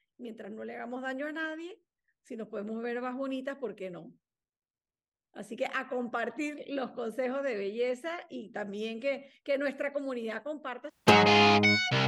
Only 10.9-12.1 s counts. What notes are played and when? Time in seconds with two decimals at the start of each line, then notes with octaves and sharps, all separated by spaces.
11.08 G#2 F#3 G#3
11.27 F4 G#4
11.64 F#5
11.92 C2